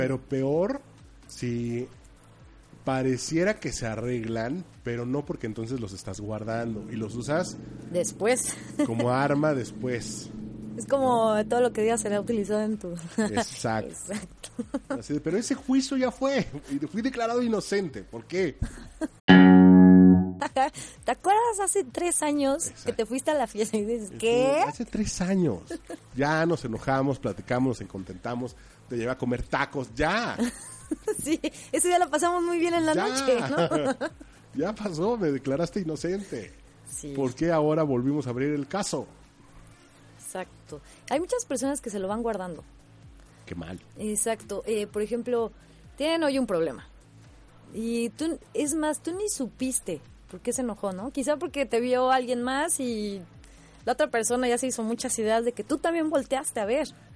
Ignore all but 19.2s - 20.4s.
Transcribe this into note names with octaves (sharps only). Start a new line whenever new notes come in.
F#2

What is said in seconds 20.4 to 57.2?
¿Te acuerdas hace tres años que te fuiste a la fiesta y dices, ¿qué? Hace tres años. Ya nos enojamos, platicamos, nos contentamos. Te llevé a comer tacos. Ya. Sí, ese día lo pasamos muy bien en la ya. noche, ¿no? ya pasó. Me declaraste inocente. Sí. ¿Por qué ahora volvimos a abrir el caso? Exacto. Hay muchas personas que se lo van guardando. Qué mal. Exacto. Eh, por ejemplo, tienen hoy un problema. Y tú, es más, tú ni supiste por qué se enojó, ¿no? Quizá porque te vio alguien más y la otra persona ya se hizo muchas ideas de que tú también volteaste a ver.